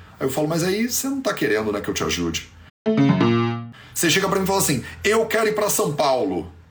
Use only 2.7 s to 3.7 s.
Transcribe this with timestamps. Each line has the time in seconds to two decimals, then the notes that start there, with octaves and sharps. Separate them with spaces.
2.86 A3
2.97 C#3
3.09 F#2
3.21 A#2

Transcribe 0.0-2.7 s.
Aí eu falo, mas aí você não tá querendo, né, que eu te ajude.